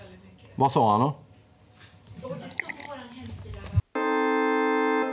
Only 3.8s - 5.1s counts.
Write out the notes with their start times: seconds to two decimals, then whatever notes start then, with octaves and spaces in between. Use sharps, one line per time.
3.95 C4 D#4 A4 C5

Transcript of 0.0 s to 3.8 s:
Vad sa han då? Och det står på vår hemsida.